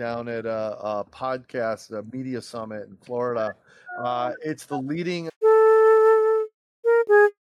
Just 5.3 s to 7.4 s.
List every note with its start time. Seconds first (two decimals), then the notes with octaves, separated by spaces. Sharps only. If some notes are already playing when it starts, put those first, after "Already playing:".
5.42 A4
6.85 A#4
7.08 G#4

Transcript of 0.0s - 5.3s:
down at a, a podcast, a media summit in Florida. Uh, it's the leading